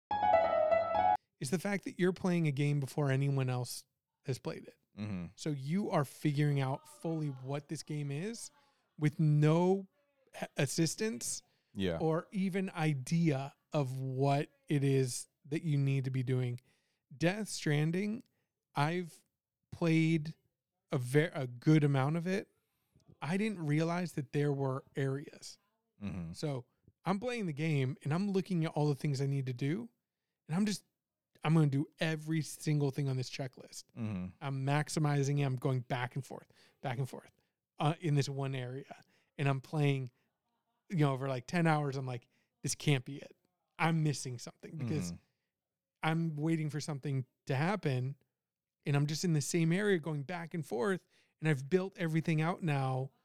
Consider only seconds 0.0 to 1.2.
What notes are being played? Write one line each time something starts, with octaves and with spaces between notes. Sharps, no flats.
G#5
F#5
E5
D#5
E5
G#5
F#5